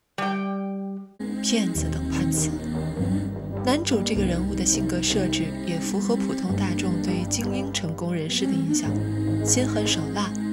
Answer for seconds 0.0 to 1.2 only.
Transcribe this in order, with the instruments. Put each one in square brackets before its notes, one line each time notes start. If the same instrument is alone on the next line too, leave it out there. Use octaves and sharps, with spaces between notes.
[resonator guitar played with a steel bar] G3 G5